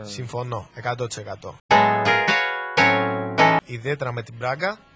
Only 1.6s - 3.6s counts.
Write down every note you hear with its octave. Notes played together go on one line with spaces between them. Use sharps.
A2 F#3 G#3 B3 G#4 A4
F4 G#4 A#4
F#4 B4 C#5 F5 F#5
A2 F#3 C4 C#4 C#5 G#5
E3 G#3 C#4 D#4 A4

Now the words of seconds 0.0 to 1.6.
Συμφωνώ 100%.